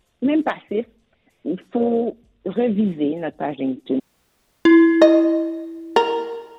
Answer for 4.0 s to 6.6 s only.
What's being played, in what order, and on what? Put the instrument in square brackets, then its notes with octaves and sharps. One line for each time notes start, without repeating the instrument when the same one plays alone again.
[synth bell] E4
[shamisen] D#5
A#4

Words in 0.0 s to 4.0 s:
même passif, il faut reviser notre page LinkedIn.